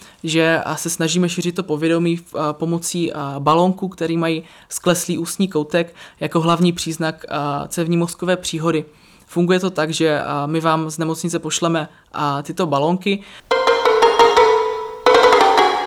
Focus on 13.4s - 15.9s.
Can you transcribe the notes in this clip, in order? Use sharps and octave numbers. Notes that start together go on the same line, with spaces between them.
A#4 C5
A#4 C5
A4 B4
G#4 A#4
G#4 A#4
A4 B4
A4 B4
A#4 C5
A4 B4
G#4 A#4
G4 A4
F#4 G#4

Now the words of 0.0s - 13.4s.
že a, se snažíme šířit to povědomí a, pomocí a, balónku, který mají skleslý ústní koutek jako hlavní příznak a, cévní mozkové příhody. Funguje to tak, že my vám z nemocnice pošleme tyto balonky